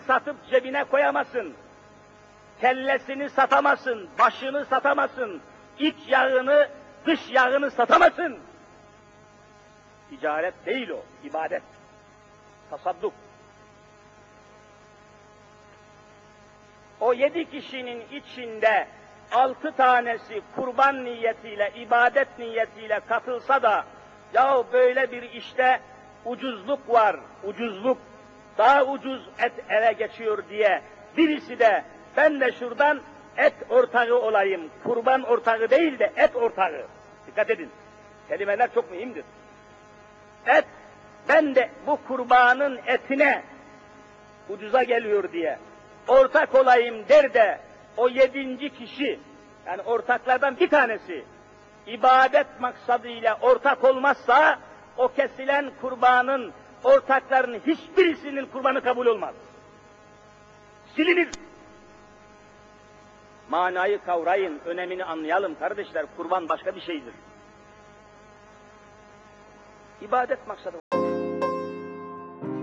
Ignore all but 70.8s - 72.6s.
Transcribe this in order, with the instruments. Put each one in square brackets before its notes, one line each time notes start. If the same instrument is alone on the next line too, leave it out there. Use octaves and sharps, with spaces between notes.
[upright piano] G2 F3 G#3 C4 [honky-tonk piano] C5
[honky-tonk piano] C5
[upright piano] C3 D#3 G3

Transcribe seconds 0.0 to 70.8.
satıp cebine koyamazsın. Kellesini satamazsın, başını satamazsın, iç yağını, dış yağını satamazsın. Ticaret değil o, ibadet. Tasadduk. O yedi kişinin içinde altı tanesi kurban niyetiyle, ibadet niyetiyle katılsa da, ya böyle bir işte ucuzluk var, ucuzluk, daha ucuz et ele geçiyor diye birisi de ben de şuradan et ortağı olayım, kurban ortağı değil de et ortağı. Dikkat edin, kelimeler çok mühimdir. Et, ben de bu kurbanın etine ucuza geliyor diye ortak olayım der de o yedinci kişi, yani ortaklardan bir tanesi, ibadet maksadıyla ortak olmazsa, o kesilen kurbanın, ortaklarının hiçbirisinin kurbanı kabul olmaz. Silinir. Manayı kavrayın, önemini anlayalım kardeşler, kurban başka bir şeydir. İbadet maksadı